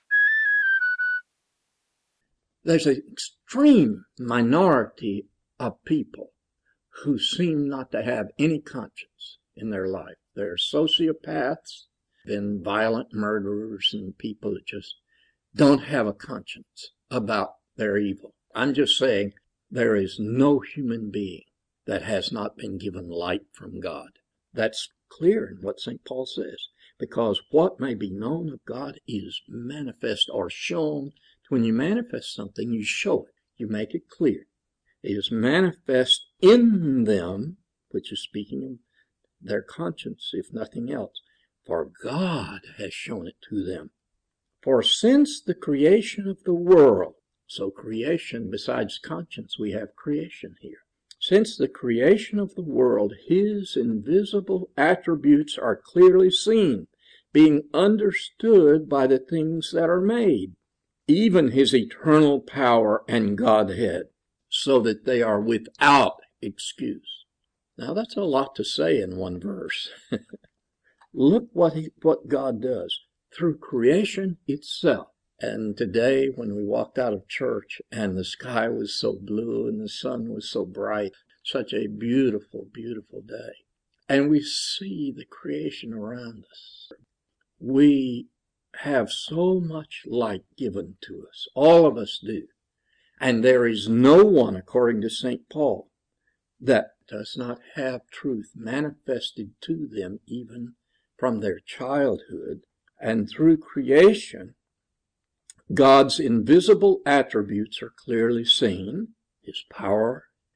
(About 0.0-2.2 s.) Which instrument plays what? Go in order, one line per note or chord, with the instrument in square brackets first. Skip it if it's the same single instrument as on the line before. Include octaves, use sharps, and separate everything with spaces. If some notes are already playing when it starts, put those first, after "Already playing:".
[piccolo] G#6
A6
G#6
G6
F#6
F#6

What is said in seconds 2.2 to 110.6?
There's an extreme minority of people who seem not to have any conscience in their life. They're sociopaths, been violent murderers and people that just don't have a conscience about their evil. I'm just saying there is no human being that has not been given light from God. That's clear in what St. Paul says. Because what may be known of God is manifest or shown. When you manifest something, you show it. You make it clear. It is manifest in them, which is speaking of their conscience, if nothing else. For God has shown it to them. For since the creation of the world, so creation besides conscience, we have creation here. Since the creation of the world, his invisible attributes are clearly seen, being understood by the things that are made, even his eternal power and Godhead, so that they are without excuse. Now that's a lot to say in one verse. Look what he, what God does through creation itself. And today, when we walked out of church and the sky was so blue and the sun was so bright, such a beautiful, beautiful day, and we see the creation around us, we have so much light given to us. All of us do. And there is no one, according to St. Paul, that does not have truth manifested to them even from their childhood and through creation God's invisible attributes are clearly seen. His power,